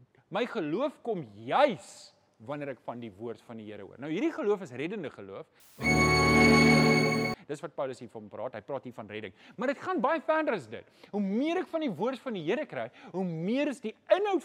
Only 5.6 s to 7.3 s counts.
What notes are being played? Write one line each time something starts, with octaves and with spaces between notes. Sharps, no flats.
D#2 A#2 A3 C#4 F#4 C#7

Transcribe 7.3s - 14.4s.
Dis wat Paulus hier van praat. Hy praat hier van redding. Maar dit gaan baie verder as dit. Hoe meer ek van die woord van die Here kry, hoe meer is die inhoud